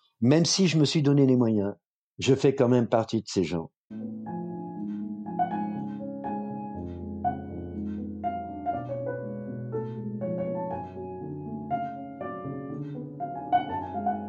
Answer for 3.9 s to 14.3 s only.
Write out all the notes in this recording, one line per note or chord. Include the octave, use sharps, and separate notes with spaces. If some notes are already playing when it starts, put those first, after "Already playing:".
Already playing: A2 C#4
B3
F3 G#5
D4
G#2
A3
F3 G#5
F#5
G#2 G#5
C#3
C#4
G#3 G#5
C#3
F2
G#3
C#3 F#5
F2
G#2
B3
F#3 F5
D4
F5
B2 D5
C#5
C#4
B4
G#3
B2
A2 A4
G#3
F3 C#5
C#5
B3
A5
F#2 G#5
F#3
D3
A3
C#3 F5
C#4
F#3 D5
C#3
D3
B3
F#3 F5
G#5
D4
F#5
F#2 A5
G#5
G#3 F5
F#5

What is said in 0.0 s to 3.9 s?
Même si je me suis donné les moyens, je fais quand même partie de ces gens,